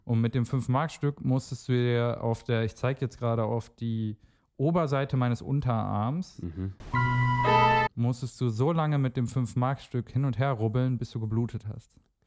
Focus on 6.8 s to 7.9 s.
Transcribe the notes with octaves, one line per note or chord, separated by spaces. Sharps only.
B2 B5 C6 F6 B6
A3 G#4 A4 D#5